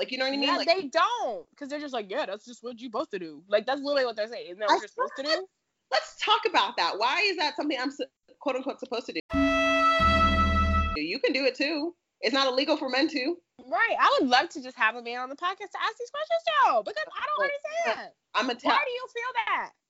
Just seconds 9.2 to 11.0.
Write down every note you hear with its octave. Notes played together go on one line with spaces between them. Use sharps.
C#4 E5
D#1 G#3